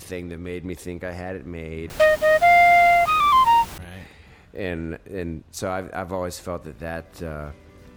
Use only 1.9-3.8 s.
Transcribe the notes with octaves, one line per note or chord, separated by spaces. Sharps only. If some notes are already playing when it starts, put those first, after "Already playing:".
D#5
D#5
F5
D#6
D6
C6
A#5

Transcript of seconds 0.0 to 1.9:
thing that made me think i had it made.